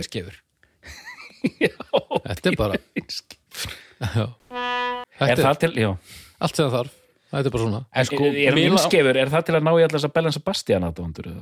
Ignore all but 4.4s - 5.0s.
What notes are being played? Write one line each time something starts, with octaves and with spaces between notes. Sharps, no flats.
B3